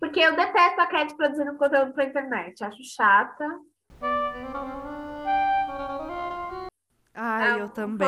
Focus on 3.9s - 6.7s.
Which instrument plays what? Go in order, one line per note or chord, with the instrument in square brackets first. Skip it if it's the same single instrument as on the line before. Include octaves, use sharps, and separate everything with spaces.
[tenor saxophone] B3 [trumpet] D5
[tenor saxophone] B3
C4
C#4
C4
C#4
D4
[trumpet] G5
[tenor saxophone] C#4
C#4
C#4
D#4
F4
F4
F#4